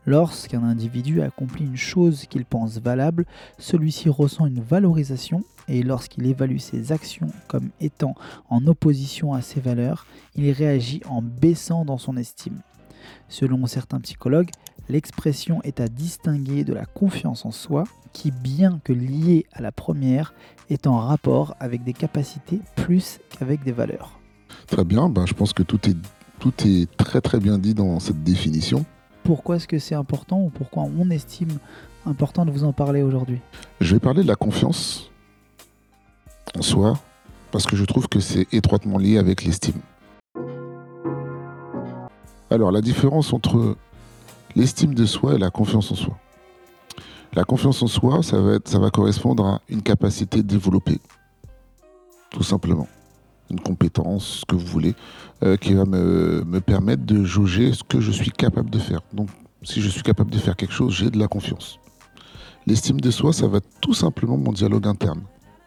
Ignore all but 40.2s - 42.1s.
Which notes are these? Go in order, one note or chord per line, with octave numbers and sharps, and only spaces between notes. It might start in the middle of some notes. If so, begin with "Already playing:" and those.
C#3 F3 B3 F4
C#3 F3 B3 F4
B2 F#3 C#4 G#4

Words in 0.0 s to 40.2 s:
Lorsqu'un individu accomplit une chose qu'il pense valable, celui-ci ressent une valorisation et lorsqu'il évalue ses actions comme étant en opposition à ses valeurs, il réagit en baissant dans son estime. Selon certains psychologues, l'expression est à distinguer de la confiance en soi, qui, bien que liée à la première, est en rapport avec des capacités plus qu'avec des valeurs. Très bien, ben, je pense que tout est, tout est très très bien dit dans cette définition. Pourquoi est-ce que c'est important ou pourquoi on estime important de vous en parler aujourd'hui? Je vais parler de la confiance en soi, parce que je trouve que c'est étroitement lié avec l'estime.